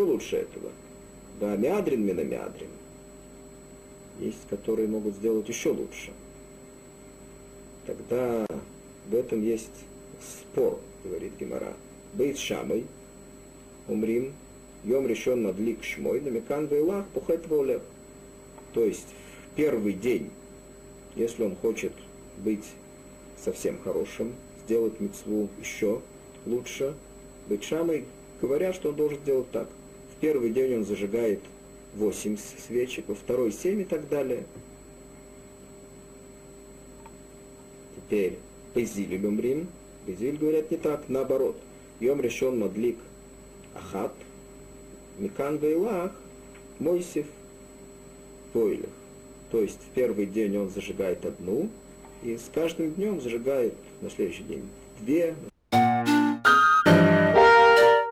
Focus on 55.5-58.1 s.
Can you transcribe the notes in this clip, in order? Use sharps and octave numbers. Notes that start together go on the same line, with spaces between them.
A#2 F#5
D4
D#6 F6 G6
G2 E3 F3 D#5
G4 A#4 F5
D5